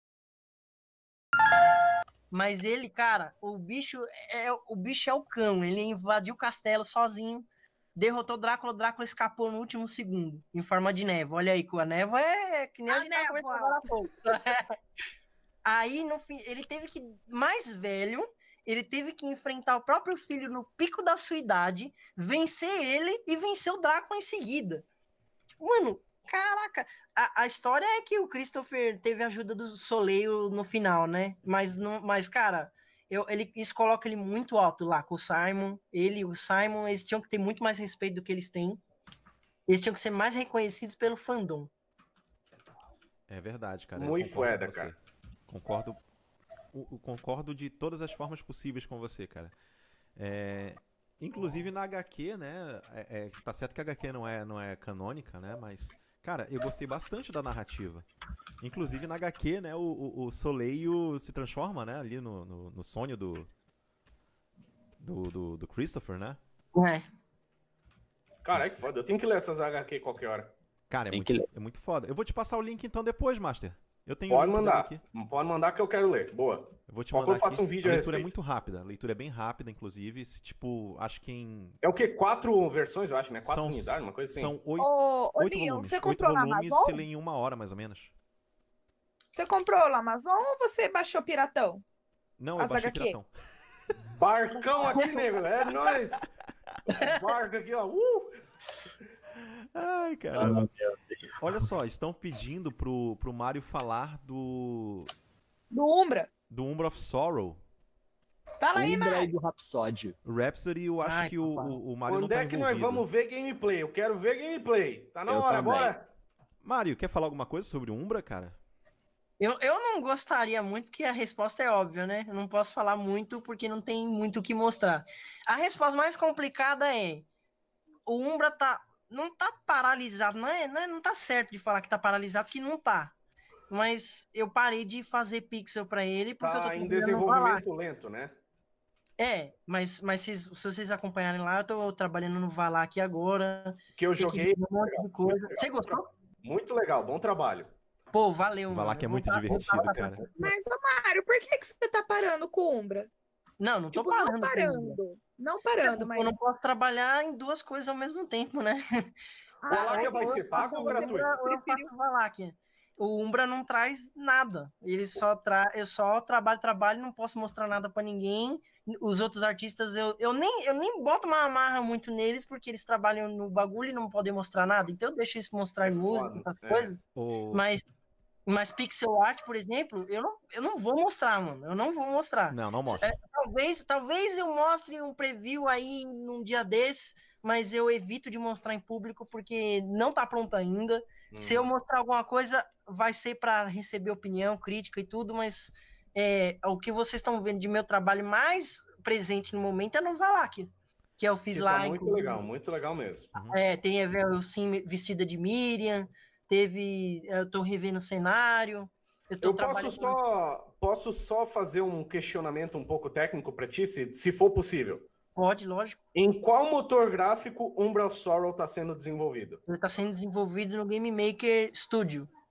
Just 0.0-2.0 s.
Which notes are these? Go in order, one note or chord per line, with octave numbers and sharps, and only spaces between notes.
F6
A5
G#6
F5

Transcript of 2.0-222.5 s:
Mas ele, cara, o bicho é o bicho é o cão. Ele invadiu o castelo sozinho, derrotou o Drácula, o Drácula escapou no último segundo, em forma de névoa. Olha aí, com a névoa é que nem a, A gente tava névoa. conversando agora há pouco. aí, no fim, ele teve que, mais velho, ele teve que enfrentar o próprio filho no pico da sua idade, vencer ele e vencer o Drácula em seguida. Mano, caraca, a, a história é que o Christopher teve a ajuda do Soleil no final, né? Mas, não, mas cara, eu, ele, isso coloca ele muito alto lá com o Simon. Ele e o Simon, eles tinham que ter muito mais respeito do que eles têm. Eles tinham que ser mais reconhecidos pelo fandom. É verdade, cara. Muito foda, cara. Concordo. O- o- concordo de todas as formas possíveis com você, cara. É, inclusive na HQ, né? é- é, tá certo que a HQ não é, não é canônica, né? Mas, cara, eu gostei bastante da narrativa. Inclusive na HQ, né? O, o, o Soleil se transforma, né? Ali no, no, no sonho do, do, do, do Christopher, né? É. Caralho, que foda. Eu tenho que ler essas HQ qualquer hora. Cara, é muito, é muito foda. Eu vou te passar o link então depois, Master. Eu tenho Pode mandar. aqui. Pode mandar que eu quero ler. Boa. Eu vou te mandar eu faço aqui. um vídeo a a leitura é muito rápida. A leitura é bem rápida, inclusive. se, Tipo, acho que em. É o quê? Quatro versões, eu acho, né? Quatro são, unidades, uma coisa assim. São oito, Ô, oito Leon, volumes. você Oito comprou na volumes Amazon? você lê em uma hora, mais ou menos. Você comprou na Amazon ou você baixou piratão? Não, eu As baixei HQ. piratão. Barcão aqui, nego. É nóis. Barco aqui, ó. Uh! Ai, Ah, cara. meu Deus. Olha só, estão pedindo pro, pro Mario falar do. Do Umbra. Do Umbra of Sorrow. Fala aí, Umbra e Mário. do Rhapsody. O Rhapsody, eu acho Ai, que o, papai. o, o Mario não Quando tá é que nós envolvido. vamos ver gameplay? Eu quero ver gameplay. Tá na Eu hora, também. bora. Mario, quer falar alguma coisa sobre o Umbra, cara? Eu, eu não gostaria muito, porque a resposta é óbvia, né? Eu não posso falar muito porque não tem muito o que mostrar. A resposta mais complicada é: o Umbra tá, não tá paralisado, não é, não é- não tá certo de falar que tá paralisado, porque não tá. Mas eu parei de fazer pixel pra ele porque eu tô Tá em Valak. desenvolvimento lento, né? É, mas, mas se, se vocês acompanharem lá, eu tô trabalhando no Valak agora. Que eu que joguei. ver um monte de coisa. legal. Você gostou? Muito legal, bom trabalho. Pô, valeu, O mano. Valak é muito divertido, cara. Mas, ô Mário, por que, que você tá parando com o Umbra? Não, não tô Tipo, parando. não o Umbra. parando. Não parando, mas. Eu não posso trabalhar em duas coisas ao mesmo tempo, né? O Valak eu vai ser pago ou eu gratuito? Eu faço Valak. O Umbra não traz nada. Ele só tra... Eu só trabalho, trabalho, não posso mostrar nada pra ninguém. Os outros artistas, eu, eu, nem, eu nem boto uma amarra muito neles, porque eles trabalham no bagulho e não podem mostrar nada. Então eu deixo eles mostrar É música, foda, essas é. coisas. O... Mas, mas pixel art, por exemplo, eu não, eu não vou mostrar, mano. Eu não vou mostrar. Não, não mostra. Talvez, talvez eu mostre um preview aí num dia desses, mas eu evito de mostrar em público porque não tá pronto ainda. Se Uhum. eu mostrar alguma coisa, vai ser para receber opinião, crítica e tudo, mas é, o que vocês estão vendo de meu trabalho mais presente no momento é no Valak, que eu fiz Que lá. tá muito legal, muito legal mesmo. É, tem a Evel Sim vestida de Miriam, teve. Eu tô revendo o cenário. Eu, tô Eu posso só, posso só fazer um questionamento um pouco técnico para ti, se, se for possível. Pode, lógico. Em qual motor gráfico Umbra of Sorrow está sendo desenvolvido? Ele está sendo desenvolvido no Game Maker Studio.